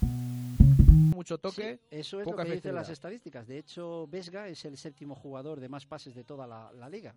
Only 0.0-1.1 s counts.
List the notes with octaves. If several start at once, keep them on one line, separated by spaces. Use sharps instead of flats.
B2
C#3
C#3
D#3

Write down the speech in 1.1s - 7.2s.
Mucho toque. Sí, eso es poca lo que dicen las estadísticas. De hecho, Vesga es el séptimo jugador de más pases de toda la, la liga,